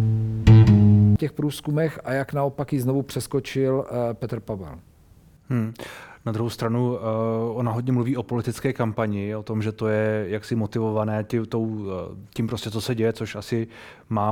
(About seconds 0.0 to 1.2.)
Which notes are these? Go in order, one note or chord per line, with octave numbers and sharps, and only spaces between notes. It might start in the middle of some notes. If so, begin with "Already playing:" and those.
Already playing: A2
A2
G#2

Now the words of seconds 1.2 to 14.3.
těch průzkumech a jak naopak ji znovu přeskočil Petr Pavel. Hmm. Na druhou stranu, ona hodně mluví o politické kampani, o tom, že to je jaksi motivované tím, tím prostě, co se děje, což asi má